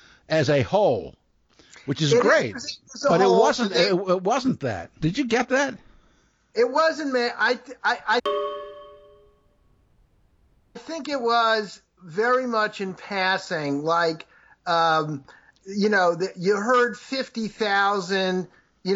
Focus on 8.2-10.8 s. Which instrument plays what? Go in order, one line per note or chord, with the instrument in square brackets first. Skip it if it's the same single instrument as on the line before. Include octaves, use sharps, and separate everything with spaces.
[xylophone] G#4 D5 C#6 D#6 G7